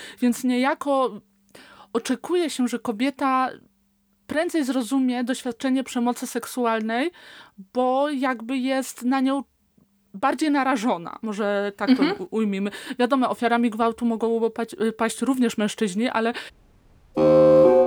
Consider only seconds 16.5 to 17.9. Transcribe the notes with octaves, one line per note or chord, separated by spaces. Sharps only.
D#2 C5
B2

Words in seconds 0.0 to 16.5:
więc niejako oczekuje się, że kobieta prędzej zrozumie doświadczenie przemocy seksualnej, bo jakby jest na nią bardziej narażona, może tak to mhm. ujmijmy. Wiadomo, ofiarami gwałtu mogą paść, paść, również mężczyźni, ale